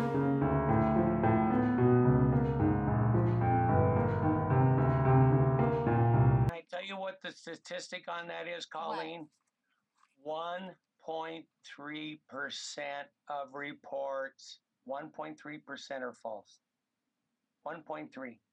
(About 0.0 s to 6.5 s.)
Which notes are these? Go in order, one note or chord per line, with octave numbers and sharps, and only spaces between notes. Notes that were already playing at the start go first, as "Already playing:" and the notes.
Already playing: C#3 A#3
C#3
D2
A2
F3
A2
B3
B2
C#2
A#3
G#2
A#1
F3
F2
G1
A#3
D#3
C3
D2
C3
D2
A#3
A#2
C2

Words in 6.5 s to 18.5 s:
I tell you what the statistic on that is, Colleen? 1.3% of reports, 1.3% are false. 1.3.